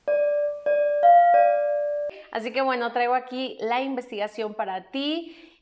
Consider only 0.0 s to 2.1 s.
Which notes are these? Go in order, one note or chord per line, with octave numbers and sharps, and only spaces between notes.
D5
D5
F5
D5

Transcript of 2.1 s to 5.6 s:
Así que bueno, traigo aquí la investigación para ti.